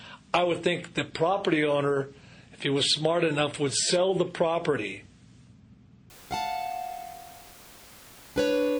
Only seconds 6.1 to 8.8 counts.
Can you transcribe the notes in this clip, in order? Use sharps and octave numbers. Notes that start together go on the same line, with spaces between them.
F5 F#5 A5
D4 B4 C#5